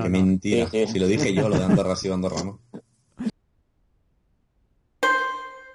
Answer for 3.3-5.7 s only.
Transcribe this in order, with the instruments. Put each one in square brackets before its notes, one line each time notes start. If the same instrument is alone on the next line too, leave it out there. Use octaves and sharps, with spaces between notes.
[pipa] C5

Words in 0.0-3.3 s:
no, Qué mentira. Sí, sí. Si lo dije yo, lo de Andorra sí, Andorra no.